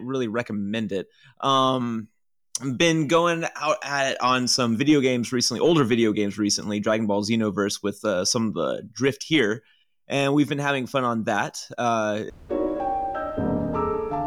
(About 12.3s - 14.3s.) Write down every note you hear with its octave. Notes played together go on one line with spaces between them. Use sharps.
D#4 E4 F#4 A#4 C#5 D5
C#5 G5
D#5 E6 G6
E1 C2 A#3 D#5
G#4 A4 A5 A#5 D6 E6
D3 F5 A5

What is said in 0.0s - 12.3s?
really recommend it. Um, been going out at it on some video games recently, older video games recently, Dragon Ball Xenoverse with uh, some of the drift here. And we've been having fun on that. Uh,